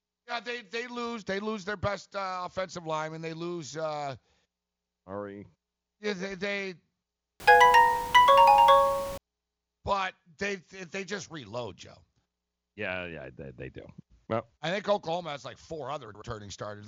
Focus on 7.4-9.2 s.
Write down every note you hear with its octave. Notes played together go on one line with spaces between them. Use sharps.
B4 F5 G#5 G#6
B5 B6
A#5 A#6
B5 B6
C#5 C#6
A#5
G#5
A#5
C#5 C#6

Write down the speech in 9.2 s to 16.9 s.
but they they just reload, Joe. Yeah, yeah, they, they do. Well, I think Oklahoma has like four other returning starters.